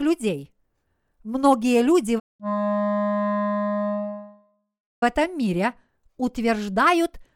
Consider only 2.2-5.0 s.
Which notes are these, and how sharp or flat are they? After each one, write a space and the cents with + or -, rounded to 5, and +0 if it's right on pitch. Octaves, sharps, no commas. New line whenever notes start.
G#3 -10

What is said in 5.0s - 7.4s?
этом мире утверждают